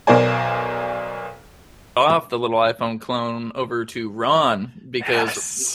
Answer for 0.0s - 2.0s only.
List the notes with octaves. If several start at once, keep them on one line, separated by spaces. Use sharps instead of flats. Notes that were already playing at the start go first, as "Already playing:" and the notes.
B1 B2 A#4 C5 D5 G#5